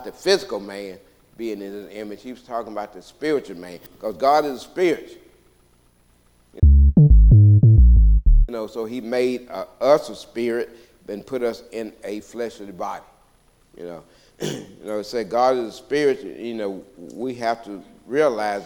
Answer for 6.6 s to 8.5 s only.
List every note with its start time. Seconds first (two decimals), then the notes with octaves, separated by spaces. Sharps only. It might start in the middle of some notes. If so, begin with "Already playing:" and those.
6.63 C#2
6.97 D3
7.10 G#1
7.31 G#2
7.63 A2
7.78 A#1
7.97 G#1
8.26 D1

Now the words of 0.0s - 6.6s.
the physical man being in his image. He was talking about the spiritual man. Because God is a spirit. You